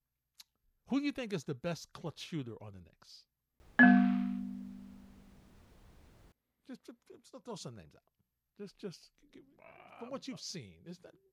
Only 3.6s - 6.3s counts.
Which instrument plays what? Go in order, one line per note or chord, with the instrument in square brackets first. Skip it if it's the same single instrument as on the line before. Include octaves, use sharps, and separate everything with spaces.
[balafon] G3 B3